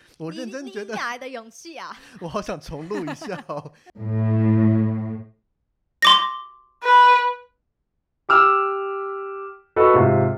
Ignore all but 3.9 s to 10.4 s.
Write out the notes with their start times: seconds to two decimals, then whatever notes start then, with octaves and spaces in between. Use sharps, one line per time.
4.00 A2
6.02 C6 D6 A#6
6.84 B4
8.29 G4 D6 E6 F6
9.76 F#4 A4 B4 D#5
9.94 G#2 C3 F4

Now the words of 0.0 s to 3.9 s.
我认真觉得来的勇气啊？我好想重录一下哦。